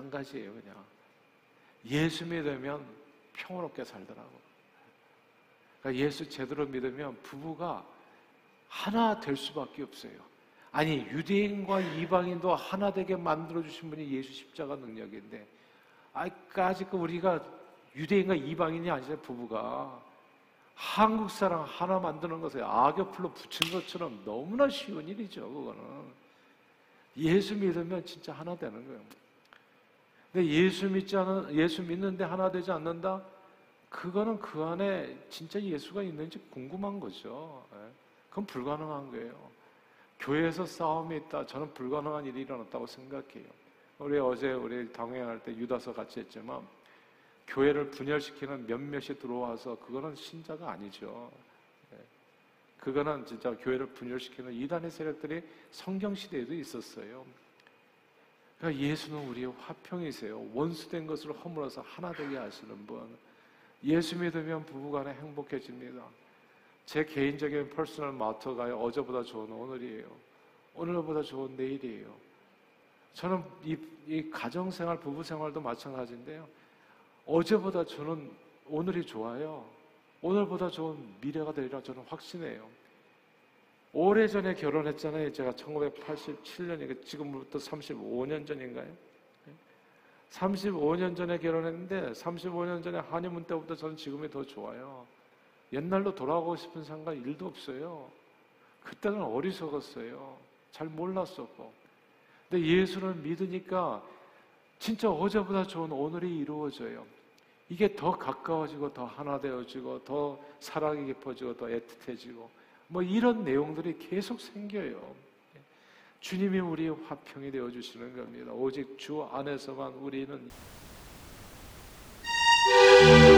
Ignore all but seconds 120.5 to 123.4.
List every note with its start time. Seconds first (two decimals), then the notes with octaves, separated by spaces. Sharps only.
122.22 A#5
122.64 G4 B4 G#5
122.94 D#2 G4 B4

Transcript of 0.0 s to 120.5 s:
한 가지예요, 그냥. 예수 믿으면 평화롭게 살더라고. 그러니까 예수 제대로 믿으면 부부가 하나 될 수밖에 없어요. 아니 유대인과 이방인도 하나 되게 만들어 주신 분이 예수 십자가 능력인데 아직까지 그 우리가 유대인과 이방인이 아니라 부부가 한국 사람 하나 만드는 것에 악엽풀로 붙인 것처럼 너무나 쉬운 일이죠. 그거는 예수 믿으면 진짜 하나 되는 거예요. 근데 예수 믿지 않은 예수 믿는데 하나 되지 않는다? 그거는 그 안에 진짜 예수가 있는지 궁금한 거죠. 예. 그건 불가능한 거예요. 교회에서 싸움이 있다. 저는 불가능한 일이 일어났다고 생각해요. 우리 어제 우리 당회할 때 유다서 같이 했지만 교회를 분열시키는 몇몇이 들어와서 그거는 신자가 아니죠. 예. 그거는 진짜 교회를 분열시키는 이단의 세력들이 성경 시대에도 있었어요. 그러니까 예수는 우리의 화평이세요. 원수된 것을 허물어서 하나 되게 하시는 분. 예수 믿으면 부부간에 행복해집니다. 제 개인적인 personal motto가 어제보다 좋은 오늘이에요. 오늘보다 좋은 내일이에요. 저는 이, 이 가정생활, 부부생활도 마찬가지인데요. 어제보다 저는 오늘이 좋아요. 오늘보다 좋은 미래가 되리라 저는 확신해요. 오래전에 결혼했잖아요. 제가 1987년이니까 지금부터 35년 전인가요? 35년 전에 결혼했는데 35년 전에 한의문 때부터 저는 지금이 더 좋아요. 옛날로 돌아가고 싶은 생각 일도 없어요. 그때는 어리석었어요. 잘 몰랐었고. 근데 예수를 믿으니까 진짜 어제보다 좋은 오늘이 이루어져요. 이게 더 가까워지고 더 하나 되어지고 더 사랑이 깊어지고 더 애틋해지고 뭐 이런 내용들이 계속 생겨요. 주님이 우리의 화평이 되어 주시는 겁니다. 오직 주 안에서만 우리는